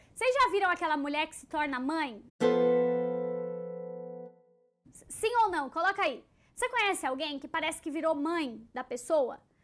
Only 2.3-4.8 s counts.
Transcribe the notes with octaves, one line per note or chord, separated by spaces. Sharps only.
F3 B3 A4 B4 C5